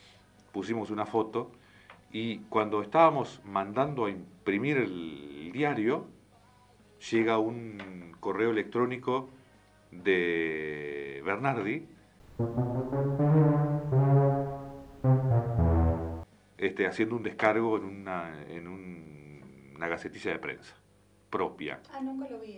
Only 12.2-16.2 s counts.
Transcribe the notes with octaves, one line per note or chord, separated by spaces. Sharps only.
A#2
B2
C3
C#3
D3
D#3
D3
C3
C#3
C3
A#2
E2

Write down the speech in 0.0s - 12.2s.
pusimos una foto y cuando estábamos mandando a imprimir el diario, llega un correo electrónico de Bernardi